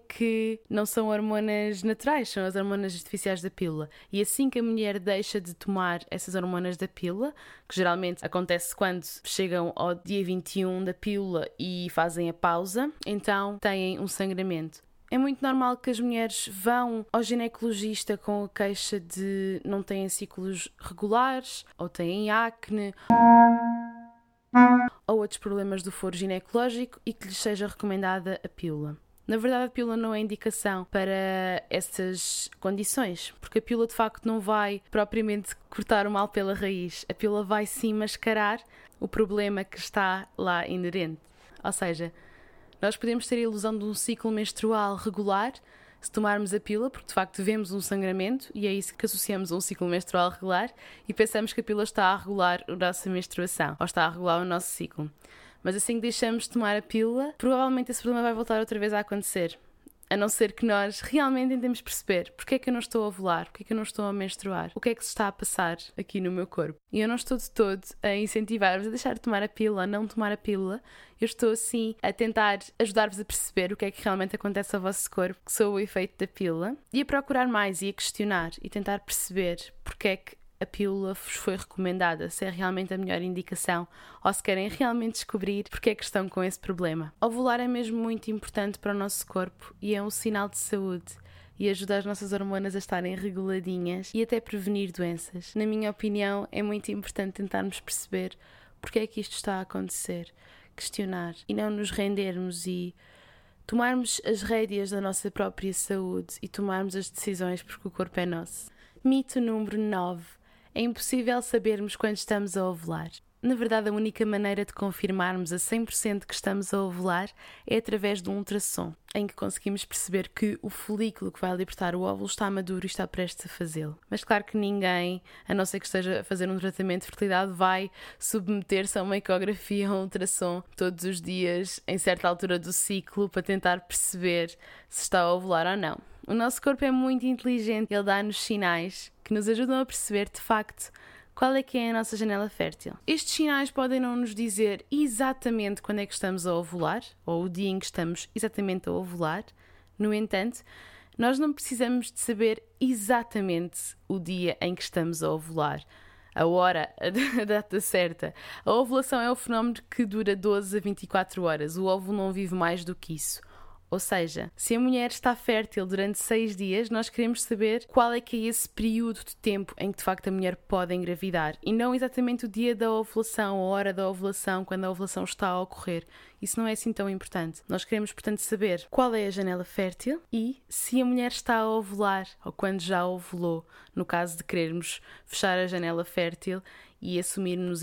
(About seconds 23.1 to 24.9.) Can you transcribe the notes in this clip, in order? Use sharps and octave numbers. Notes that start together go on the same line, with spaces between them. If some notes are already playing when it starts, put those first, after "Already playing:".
Already playing: A#3
B3